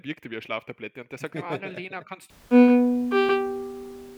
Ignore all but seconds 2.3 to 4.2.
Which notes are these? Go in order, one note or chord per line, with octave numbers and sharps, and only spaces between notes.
B3
G4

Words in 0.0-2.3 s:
wirkte wie eine Schlaftablette und der sagt, immer, Annalena, kannst